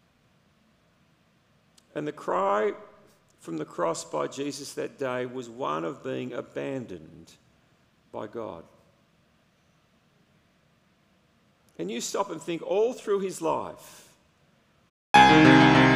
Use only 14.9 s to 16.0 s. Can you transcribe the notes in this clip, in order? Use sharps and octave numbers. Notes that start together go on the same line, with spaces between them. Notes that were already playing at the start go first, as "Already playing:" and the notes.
C2 G#5
D#3
C3
C2
C3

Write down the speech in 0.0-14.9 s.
And the cry from the cross by Jesus that day was one of being abandoned by God. And you stop and think all through his life,